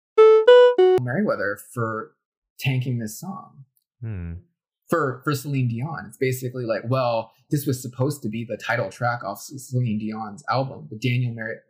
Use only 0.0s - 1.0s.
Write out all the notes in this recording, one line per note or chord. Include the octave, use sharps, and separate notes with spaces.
A4
B4
F#4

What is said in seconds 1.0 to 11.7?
Merriweather for tanking this song Hmm. For for Celine Dion. It's basically like, well, this was supposed to be the title track off Celine Dion's album, but Daniel Merri-